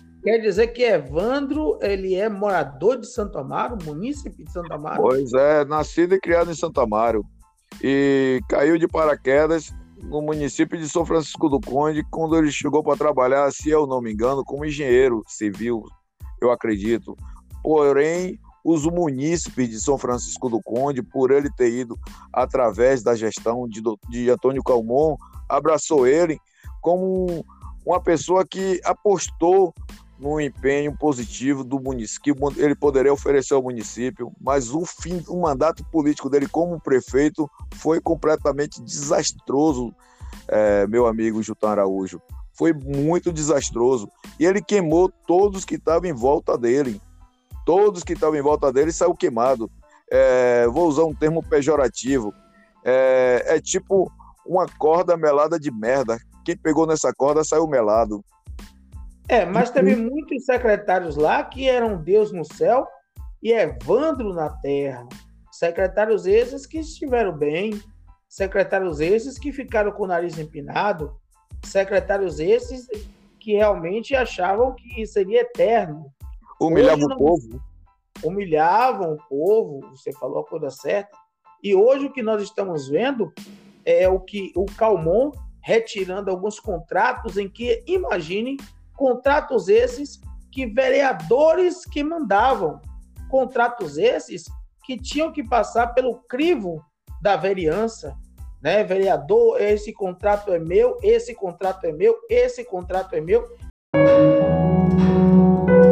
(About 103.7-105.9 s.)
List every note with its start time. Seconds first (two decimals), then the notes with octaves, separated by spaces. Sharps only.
103.93 D#3 C#5
104.17 D#3
104.41 E2
104.63 F#3
104.87 F#3
105.09 F#3
105.33 F#3
105.56 F#3
105.68 B4